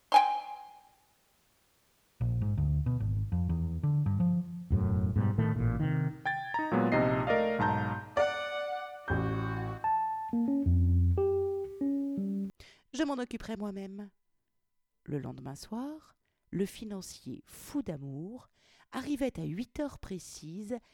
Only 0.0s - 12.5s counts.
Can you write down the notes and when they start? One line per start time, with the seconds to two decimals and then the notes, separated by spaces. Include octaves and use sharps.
0.12 G5 G#5 C6
2.21 A#1
2.41 G#2
2.57 D2
2.86 B2
3.00 G#1
3.32 F2
3.49 E2
3.83 D3
4.06 G2
4.20 F3
4.70 E1 F#2 A2
5.16 G#2 B2 G3
5.38 A2 D#3 A3
5.56 A1 A#2
5.80 C3 D#3
6.26 G5 G#6 A6
6.54 D#4 A#5
6.71 A#2 F#3 G#3 B3
6.92 A#1 C3 D#4 D#5 C7
7.27 A3 A#4 D5 D#5 F5
7.59 B1 G#2 A5 A#5 G6
8.17 D5 F#5
9.08 A1 F#4 G6
9.84 A5
10.33 A#3
10.48 C#4
10.66 F2
11.18 G4
11.81 C#4
12.18 G3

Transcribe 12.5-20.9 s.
je m'en occuperai moi-même. Le lendemain soir, le financier, fou d'amour, arrivait à huit heures précises